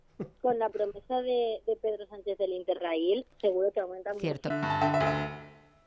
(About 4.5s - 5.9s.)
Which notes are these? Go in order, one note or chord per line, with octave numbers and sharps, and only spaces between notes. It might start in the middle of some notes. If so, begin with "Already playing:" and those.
Already playing: D3 E5
G2
A5
D3 E5 G5
E5
D2
E5